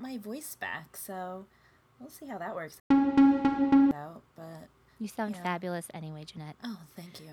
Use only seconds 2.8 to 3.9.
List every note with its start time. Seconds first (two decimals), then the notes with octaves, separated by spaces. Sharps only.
2.90 C#4
3.17 C#4
3.45 C#4
3.72 C#4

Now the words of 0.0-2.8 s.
my voice back. So we'll see how that works